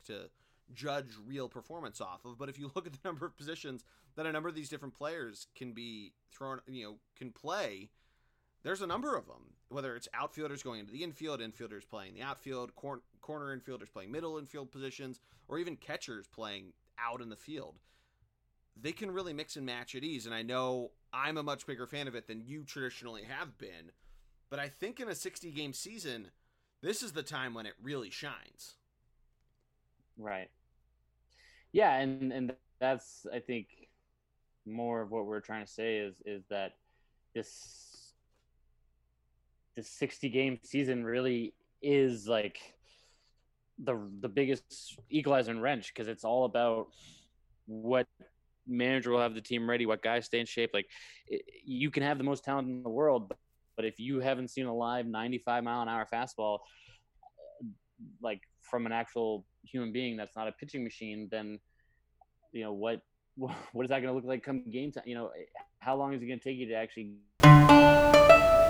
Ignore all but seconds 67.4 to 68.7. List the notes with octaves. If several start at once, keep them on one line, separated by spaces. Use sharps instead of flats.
D3
D4
D5
E5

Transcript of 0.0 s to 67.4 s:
to judge real performance off of, but if you look at the number of positions that a number of these different players can be thrown, you know, can play, there's a number of them. Whether it's outfielders going into the infield, infielders playing the outfield, cor- corner infielders playing middle infield positions, or even catchers playing out in the field. They can really mix and match at ease, and I know I'm a much bigger fan of it than you traditionally have been. But I think in a 60 game season, this is the time when it really shines. Right. Yeah, and and that's I think more of what we're trying to say is is that this this 60 game season really is like the the biggest equalizer and wrench because it's all about what manager will have the team ready, what guys stay in shape. Like it, you can have the most talent in the world, but, but if you haven't seen a live 95 mile an hour fastball, like from an actual human being that's not a pitching machine, then you know what what is that going to look like come game time? You know, how long is it going to take you to actually